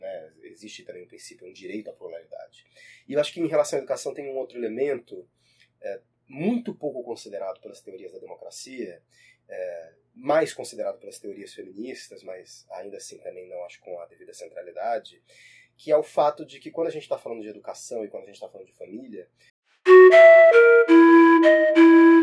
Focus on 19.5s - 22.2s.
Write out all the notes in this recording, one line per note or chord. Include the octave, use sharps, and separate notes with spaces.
F#4
E5
A#4
E4
D#5
E4